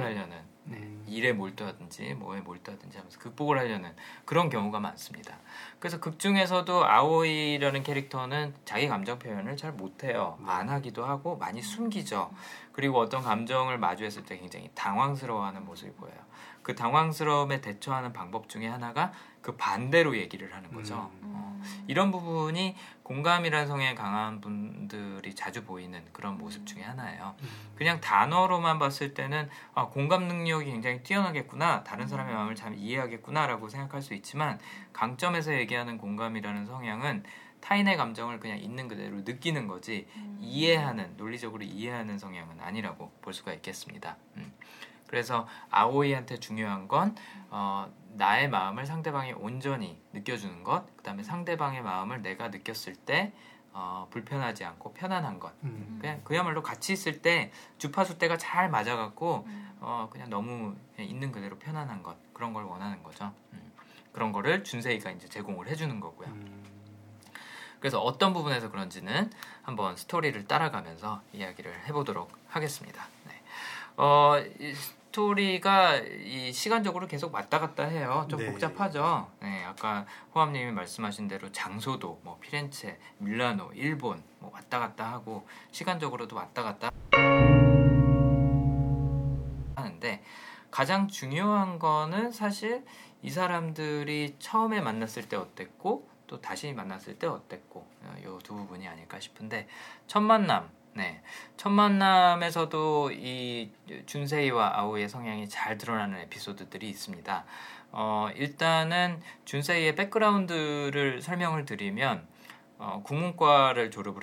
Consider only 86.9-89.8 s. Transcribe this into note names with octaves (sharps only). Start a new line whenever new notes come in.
C#3 A#4 C#5
C2 B2 D3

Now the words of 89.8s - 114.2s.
하는데 가장 중요한 거는 사실 이 사람들이 처음에 만났을 때 어땠고 또 다시 만났을 때 어땠고 이두 부분이 아닐까 싶은데 첫 만남 네. 첫 만남에서도 이 준세이와 아오이의 성향이 잘 드러나는 에피소드들이 있습니다. 어, 일단은 준세이의 백그라운드를 설명을 드리면 어, 국문과를 졸업을